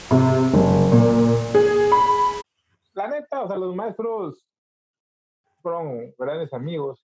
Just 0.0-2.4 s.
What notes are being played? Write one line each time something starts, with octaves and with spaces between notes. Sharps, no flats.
C3
F#1
A#2
G#4
B5